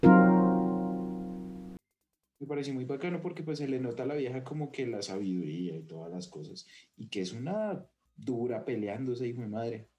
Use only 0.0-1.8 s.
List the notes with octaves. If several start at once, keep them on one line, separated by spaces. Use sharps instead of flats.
F#3 C4 D#4 F4 A#4